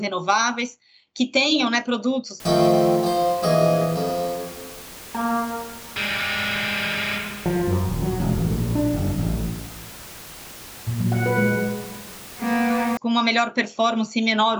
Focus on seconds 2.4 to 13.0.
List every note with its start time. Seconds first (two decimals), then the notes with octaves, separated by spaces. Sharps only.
2.45 F2 D#3 F3 A3 C4 G5
3.03 F3 C5
3.43 A#1 E3 G#4 D#5 D#6
3.96 F2
5.15 A#3
5.97 G3 G#3
7.46 F3
7.67 F#2
7.87 D#1
8.02 F#3
8.20 E1
8.37 A1
8.50 A#1
8.75 D4
8.94 F#1
9.17 A1
10.87 A#2
11.00 F#3
11.12 F#5
11.26 B4
11.37 G#3
12.39 A#3 B3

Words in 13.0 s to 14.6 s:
com uma melhor performance e menor